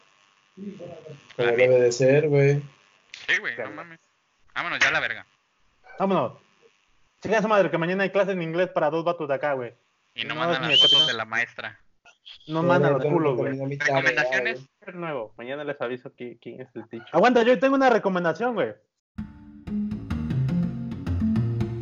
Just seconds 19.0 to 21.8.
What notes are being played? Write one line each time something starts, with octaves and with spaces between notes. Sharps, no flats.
D4
G#3
A1
D#2
C3
F3
A#3
F#2
F2
A3
A#2
F4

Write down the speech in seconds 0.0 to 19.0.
Como debe de ser, güey. Sí, güey, no mames. Vámonos ya a la verga. Vámonos. Chica esa madre, que mañana hay clases en inglés para dos vatos de acá, güey. Y no No, mandan las fotos de la maestra. No mandan los culos, güey. ¿Recomendaciones? Es nuevo, mañana les aviso qui- quién es el teacher. Aguanta, yo tengo una recomendación, güey.